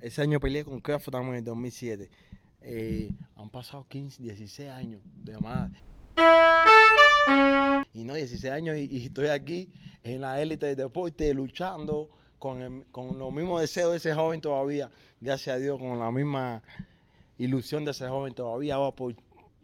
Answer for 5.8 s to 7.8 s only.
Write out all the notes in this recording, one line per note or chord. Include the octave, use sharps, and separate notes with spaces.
E4
A4
D5
C#4